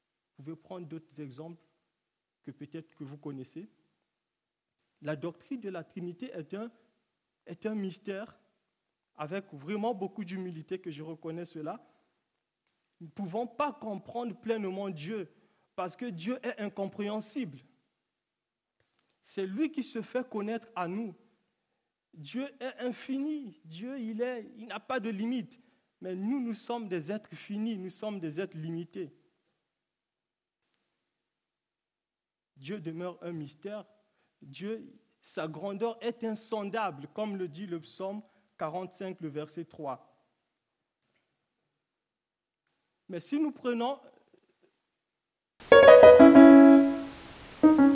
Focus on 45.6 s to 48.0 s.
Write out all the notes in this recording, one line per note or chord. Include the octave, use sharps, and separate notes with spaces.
A#4 C#5
C#5
B4 D#5
B4 D#5
C#4 E4
C#4 E4
D#4
C#4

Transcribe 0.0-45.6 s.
Vous pouvez prendre d'autres exemples que peut-être que vous connaissez. La doctrine de la Trinité est un mystère avec vraiment beaucoup d'humilité que je reconnais cela. Nous ne pouvons pas comprendre pleinement Dieu parce que Dieu est incompréhensible. C'est lui qui se fait connaître à nous. Dieu est infini. Dieu, il est, il n'a pas de limite. Mais nous, nous sommes des êtres finis, nous sommes des êtres limités. Dieu demeure un mystère Dieu, sa grandeur est insondable, comme le dit le psaume 45, le verset 3. Mais si nous prenons